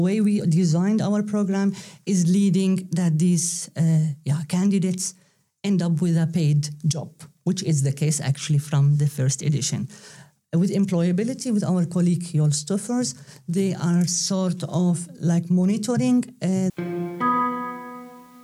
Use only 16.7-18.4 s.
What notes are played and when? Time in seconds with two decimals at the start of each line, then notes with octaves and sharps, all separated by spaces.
16.78 F3
17.20 B3 B5 D#6 G#6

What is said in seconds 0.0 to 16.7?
way we designed our program is leading that these uh, yeah, candidates end up with a paid job which is the case actually from the first edition with employability with our colleague Yol they are sort of like monitoring uh,